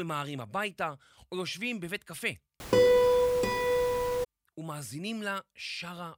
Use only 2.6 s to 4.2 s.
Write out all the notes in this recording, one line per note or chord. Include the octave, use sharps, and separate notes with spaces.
B4
B4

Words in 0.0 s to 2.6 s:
ממהרים הביתה או יושבים בבית קפה